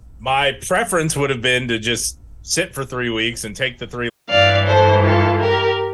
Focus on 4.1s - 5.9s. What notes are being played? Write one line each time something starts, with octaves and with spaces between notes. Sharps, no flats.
G2 E3 D5 F5
A4 C5
F4 A4
G4 A#4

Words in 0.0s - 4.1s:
my preference would have been to just sit for three weeks and take the three